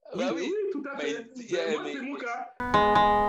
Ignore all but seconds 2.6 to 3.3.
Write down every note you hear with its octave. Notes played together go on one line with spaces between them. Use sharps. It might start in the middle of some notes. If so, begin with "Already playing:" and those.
Already playing: B3
G#3
G#3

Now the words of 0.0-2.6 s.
bah oui. tout à Mais- fait. yeah, moi, mais- c'est mon cas.